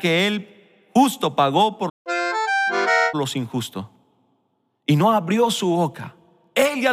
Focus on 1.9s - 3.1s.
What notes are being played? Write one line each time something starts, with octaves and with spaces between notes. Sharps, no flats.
F4 C5
A4
G5
G3 B3 F4
A#4 E5 F#5